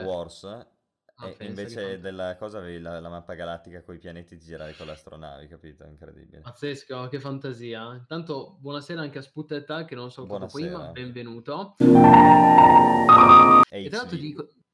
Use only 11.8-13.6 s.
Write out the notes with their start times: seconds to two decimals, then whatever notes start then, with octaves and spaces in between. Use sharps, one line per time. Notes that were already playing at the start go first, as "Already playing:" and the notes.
Already playing: C3 F3 A#3 D4
11.95 G5
12.04 A5
12.13 A#5
12.58 A#5
13.09 D#6
13.18 D6